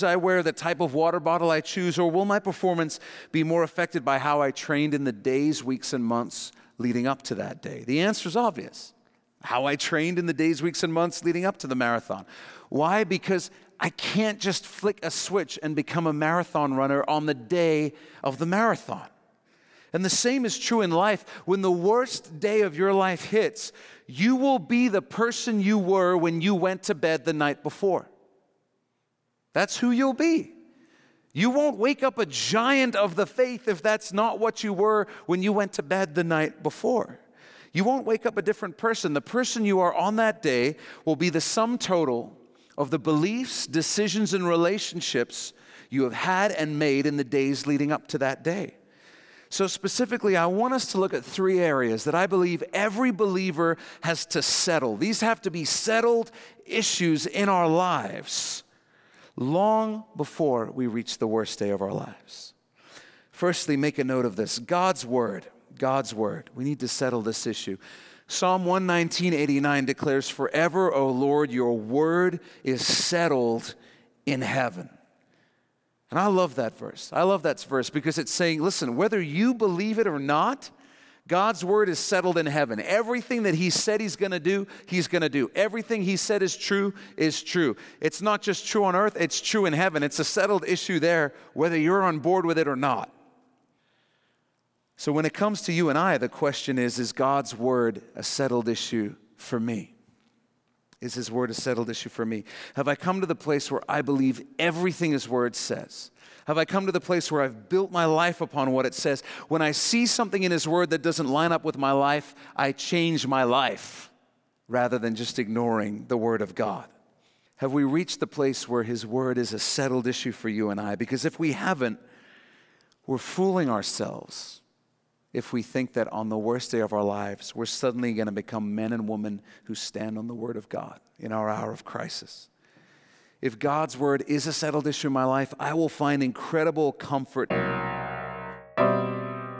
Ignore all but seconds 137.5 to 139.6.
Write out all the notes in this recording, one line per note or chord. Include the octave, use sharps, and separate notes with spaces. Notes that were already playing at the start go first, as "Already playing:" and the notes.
Already playing: C2 B2 F#3 A#3 C#5 D#5
B2 G3 C4 D5 E5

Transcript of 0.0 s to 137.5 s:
I wear, the type of water bottle I choose, or will my performance be more affected by how I trained in the days, weeks, and months leading up to that day? The answer is obvious how I trained in the days, weeks, and months leading up to the marathon. Why? Because I can't just flick a switch and become a marathon runner on the day of the marathon. And the same is true in life. When the worst day of your life hits, you will be the person you were when you went to bed the night before. That's who you'll be. You won't wake up a giant of the faith if that's not what you were when you went to bed the night before. You won't wake up a different person. The person you are on that day will be the sum total of the beliefs, decisions, and relationships you have had and made in the days leading up to that day. So, specifically, I want us to look at three areas that I believe every believer has to settle. These have to be settled issues in our lives long before we reach the worst day of our lives. Firstly, make a note of this God's Word. God's word. We need to settle this issue. Psalm 119.89 declares, Forever, O Lord, your word is settled in heaven. And I love that verse. I love that verse because it's saying, listen, whether you believe it or not, God's word is settled in heaven. Everything that He said He's going to do, He's going to do. Everything He said is true, is true. It's not just true on earth, it's true in heaven. It's a settled issue there, whether you're on board with it or not. So when it comes to you and I, the question is is God's word a settled issue for me? Is his word a settled issue for me? Have I come to the place where I believe everything his word says? Have I come to the place where I've built my life upon what it says? When I see something in his word that doesn't line up with my life, I change my life rather than just ignoring the word of God. Have we reached the place where his word is a settled issue for you and I? Because if we haven't, we're fooling ourselves if we think that on the worst day of our lives, we're suddenly going to become men and women who stand on the Word of God in our hour of crisis. If God's Word is a settled issue in my life, I will find incredible comfort